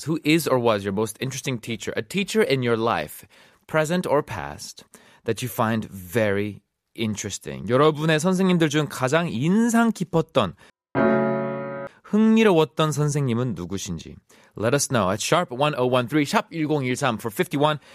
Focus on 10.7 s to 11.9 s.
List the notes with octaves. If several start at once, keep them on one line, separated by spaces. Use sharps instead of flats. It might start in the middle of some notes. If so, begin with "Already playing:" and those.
C#3 F#3 A3 C#4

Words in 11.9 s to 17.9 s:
흥미로웠던 선생님은 누구신지. Let us know at sharp 1013, sharp 1013 for 51.